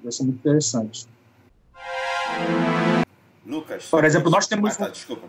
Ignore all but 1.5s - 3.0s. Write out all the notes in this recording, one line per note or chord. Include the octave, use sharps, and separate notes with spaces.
C5 F5 G5 G#5 A#5 B5
E3 F3 A3 B3 E4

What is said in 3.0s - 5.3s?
Lucas. Por exemplo, nós temos. Ah, tá, desculpa,